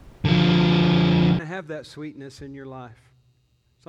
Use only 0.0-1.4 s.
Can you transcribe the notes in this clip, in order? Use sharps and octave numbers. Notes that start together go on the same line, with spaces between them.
D3 F3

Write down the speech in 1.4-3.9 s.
to have that sweetness in your life. It's